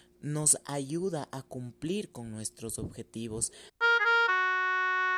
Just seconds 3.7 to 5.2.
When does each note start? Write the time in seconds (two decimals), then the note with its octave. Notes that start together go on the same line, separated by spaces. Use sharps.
3.82 A#4
4.00 G#4
4.05 A#4
4.28 F#4